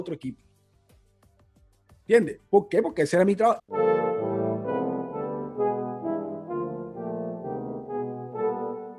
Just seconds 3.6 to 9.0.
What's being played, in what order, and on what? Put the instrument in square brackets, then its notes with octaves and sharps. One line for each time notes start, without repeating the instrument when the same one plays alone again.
[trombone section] G2 D3 F3 A#3 A4
A2 E3 G3
C2 C3 F3 G#3 B3 B4
D2 D3 G3 B3 A4
B2 G#3 B3 G#4
G2 E3 G#3 E4
D2 D3 F3 A#3 F4
A#2 F3 A3 G4
D2 C3 D#3 G#3 B3 G4
B2 G#3 B3 G#4
A#2 G3 B3 A4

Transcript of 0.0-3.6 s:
otro equipo. ¿Entiendes? ¿Por qué? Porque ese era mi trabajo.